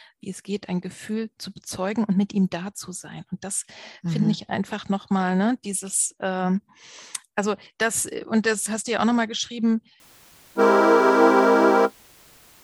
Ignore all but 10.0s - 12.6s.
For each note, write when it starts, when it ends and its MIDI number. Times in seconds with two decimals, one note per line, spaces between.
10.58 11.85 56
10.58 11.85 60
10.58 11.85 64
10.58 11.85 67
10.58 11.85 70